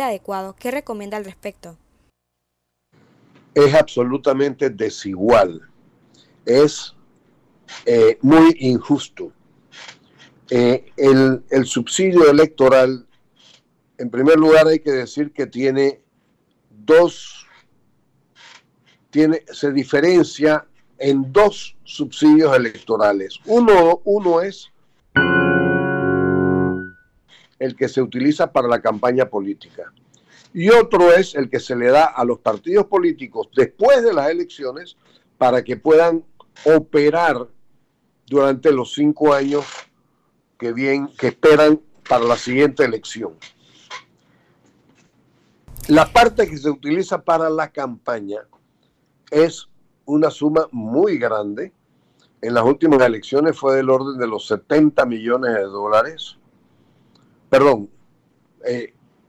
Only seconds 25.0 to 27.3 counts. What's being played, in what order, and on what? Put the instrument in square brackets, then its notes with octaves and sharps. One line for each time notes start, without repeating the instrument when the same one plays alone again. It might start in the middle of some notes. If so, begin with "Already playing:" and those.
[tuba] F2 [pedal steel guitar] C#3 F#3 F4 [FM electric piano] F#6
[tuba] F#2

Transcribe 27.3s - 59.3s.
el que se utiliza para la campaña política y otro es el que se le da a los partidos políticos después de las elecciones para que puedan operar durante los cinco años que, bien, que esperan para la siguiente elección. La parte que se utiliza para la campaña es una suma muy grande. En las últimas elecciones fue del orden de los 70 millones de dólares. Perdón, eh,